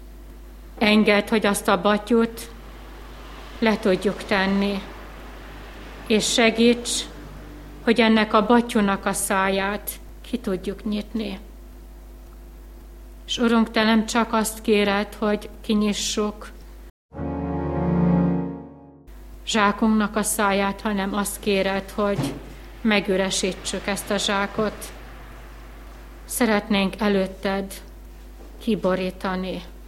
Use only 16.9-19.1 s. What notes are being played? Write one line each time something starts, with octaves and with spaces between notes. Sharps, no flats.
D#2 D3 F3 A#3 C#4